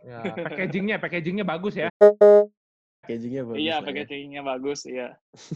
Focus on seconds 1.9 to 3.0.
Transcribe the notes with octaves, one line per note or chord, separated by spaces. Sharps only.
G#3
G#3